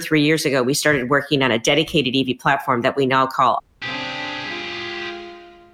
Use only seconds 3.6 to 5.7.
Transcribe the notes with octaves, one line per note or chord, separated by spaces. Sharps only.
C#3 C4 D4 G4 G#4
G#3 F4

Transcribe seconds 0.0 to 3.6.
three years ago, we started working on a dedicated EV platform that we now call